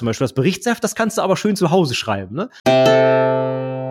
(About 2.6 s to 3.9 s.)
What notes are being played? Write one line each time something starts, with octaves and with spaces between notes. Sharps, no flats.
C3
A4